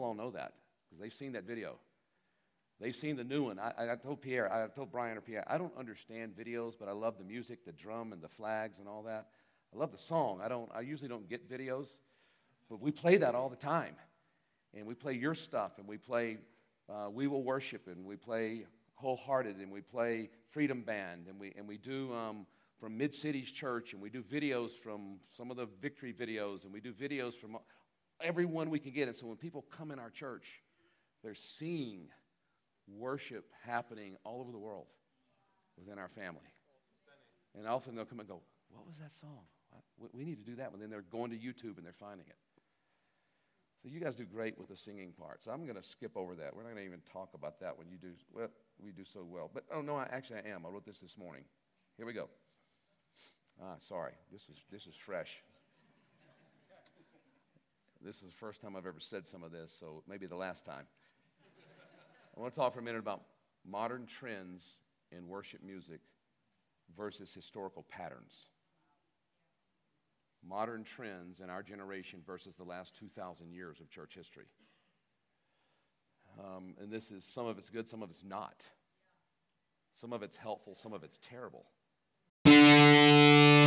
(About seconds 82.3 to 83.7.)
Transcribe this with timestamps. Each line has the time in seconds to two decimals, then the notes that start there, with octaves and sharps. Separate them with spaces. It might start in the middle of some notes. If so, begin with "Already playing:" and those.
82.47 D3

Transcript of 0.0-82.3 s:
all know that because they've seen that video. They've seen the new one. I, I told Pierre, I told Brian or Pierre, I don't understand videos, but I love the music, the drum, and the flags and all that. I love the song. I don't. I usually don't get videos, but we play that all the time, and we play your stuff, and we play uh, "We Will Worship," and we play "Wholehearted," and we play "Freedom Band," and we and we do um, from Mid Cities Church, and we do videos from some of the Victory videos, and we do videos from everyone we can get. And so when people come in our church, they're seeing worship happening all over the world within our family. And often they'll come and go, What was that song? We need to do that. And then they're going to YouTube and they're finding it. So you guys do great with the singing part. So I'm going to skip over that. We're not going to even talk about that when you do, well, we do so well. But, oh, no, I, actually I am. I wrote this this morning. Here we go. Ah, sorry. This is, this is fresh. This is the first time I've ever said some of this, so maybe the last time. I want to talk for a minute about modern trends in worship music versus historical patterns. Modern trends in our generation versus the last 2,000 years of church history. Um, and this is some of it's good, some of it's not. Some of it's helpful, some of it's terrible.